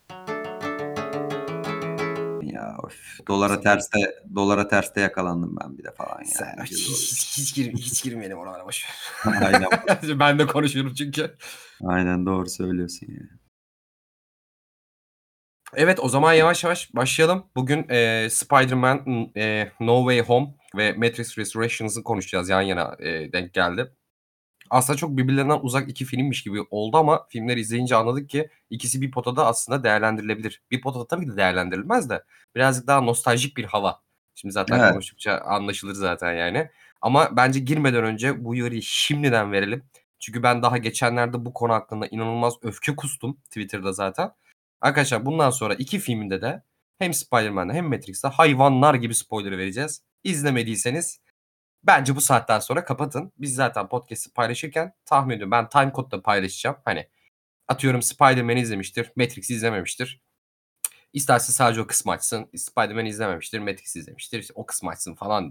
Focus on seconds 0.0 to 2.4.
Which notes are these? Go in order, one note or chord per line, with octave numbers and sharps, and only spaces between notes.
F#3
A3 D4 A4
F#3
A3 D4 A4
D3
A3 C#4 G#4
D3
A3 C#4 G#4
E3
G#3 C#4 E4 A4
E3
G#3 C#4 E4 A4
G#3